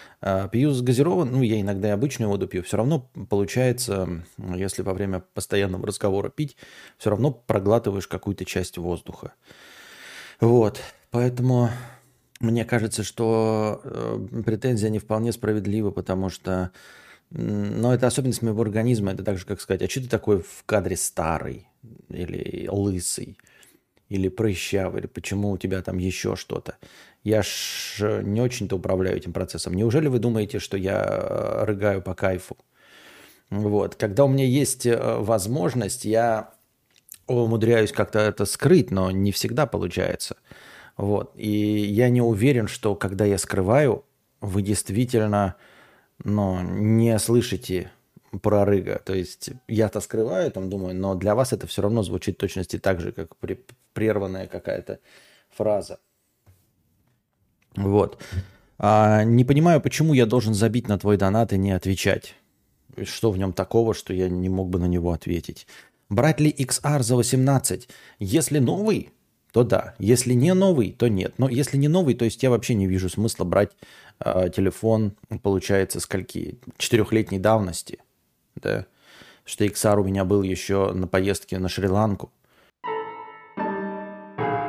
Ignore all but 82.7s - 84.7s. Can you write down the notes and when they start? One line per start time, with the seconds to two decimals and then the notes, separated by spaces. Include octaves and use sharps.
82.84 A4 A#5 B5
83.57 G3 D#4 A5
84.38 B1 G#4 F5